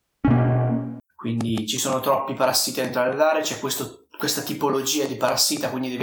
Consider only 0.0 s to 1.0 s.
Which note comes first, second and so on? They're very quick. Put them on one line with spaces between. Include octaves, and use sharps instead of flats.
C#4 B2 A#3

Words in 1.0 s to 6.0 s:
quindi ci sono troppi parassiti dentro l'alveare, c'è questo, questa tipologia di parassita, quindi devi